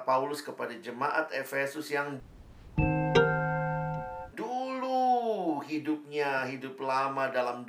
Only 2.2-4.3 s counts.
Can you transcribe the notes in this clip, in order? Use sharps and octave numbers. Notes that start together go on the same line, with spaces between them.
D#3 C4 D#4 C5 F#5 A5 E7
G4 A#4 F6 G6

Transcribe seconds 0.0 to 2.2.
Paulus kepada jemaat Efesus yang